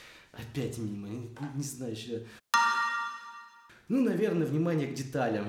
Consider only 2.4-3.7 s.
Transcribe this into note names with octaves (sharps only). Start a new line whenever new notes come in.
A#5 D6 F6 A#6